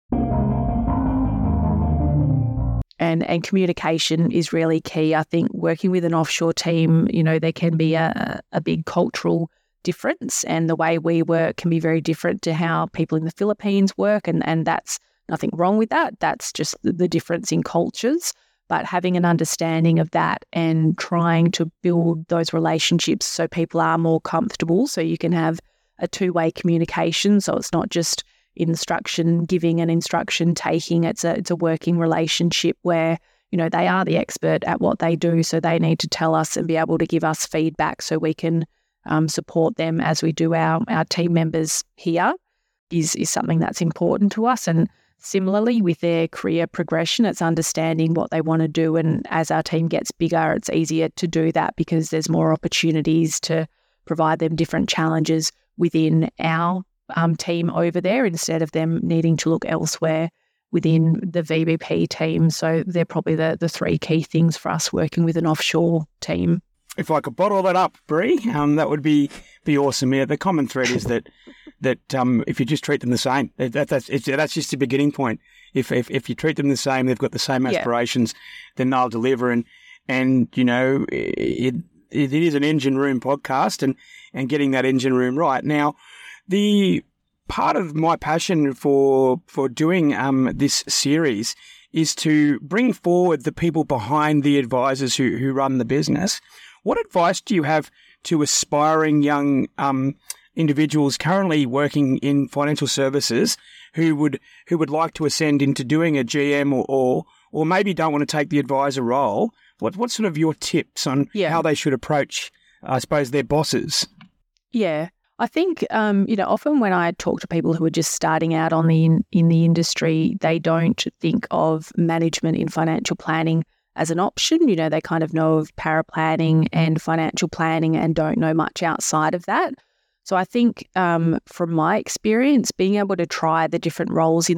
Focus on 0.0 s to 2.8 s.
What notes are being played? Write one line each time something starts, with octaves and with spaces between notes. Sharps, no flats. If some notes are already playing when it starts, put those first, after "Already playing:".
C2 A#3
C2 G#3
C2 A#3
G#1 A#3
G#1 C4
G#1 C4
G#2 C4
D#2 A#3
D#2 G#3
D3 A#3
D3 D4
A#2 C4
A#2
A#1